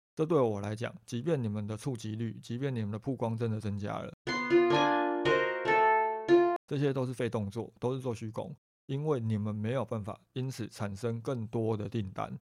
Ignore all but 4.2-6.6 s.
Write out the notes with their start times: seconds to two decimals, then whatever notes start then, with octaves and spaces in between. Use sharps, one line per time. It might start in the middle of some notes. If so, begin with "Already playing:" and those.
4.27 B3 C6
4.50 F4
4.70 A#3 D4 G#5
5.25 F#4 A#4 C5 D#5
5.65 A3 A4
6.28 F4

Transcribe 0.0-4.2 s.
这对我来讲，即便你们的触及率，即便你们的曝光真的增加了。